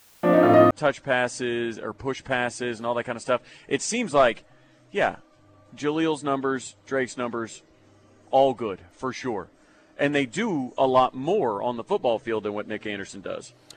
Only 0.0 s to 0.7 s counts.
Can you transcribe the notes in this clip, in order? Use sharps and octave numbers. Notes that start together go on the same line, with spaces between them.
F3 D4
D#4
A2 F4
D#5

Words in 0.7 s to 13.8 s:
touch passes or push passes and all that kind of stuff. It seems like, yeah, Jalil's numbers, Drake's numbers, all good for sure. And they do a lot more on the football field than what Nic Anderson does.